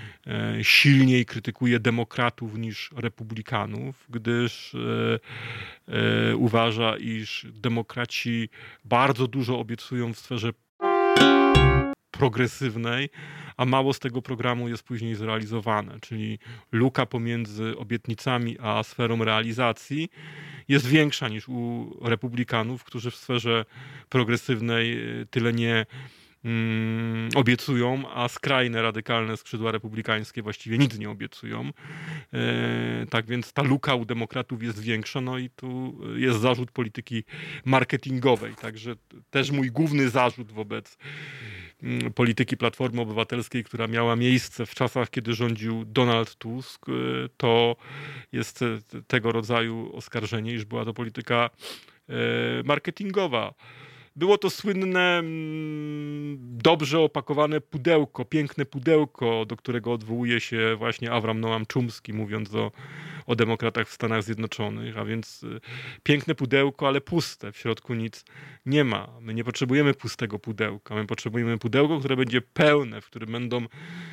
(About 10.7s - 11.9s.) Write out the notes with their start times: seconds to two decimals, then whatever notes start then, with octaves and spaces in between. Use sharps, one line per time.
10.83 F4 G4
11.16 C#4 F#5
11.55 C2 C#3 C#5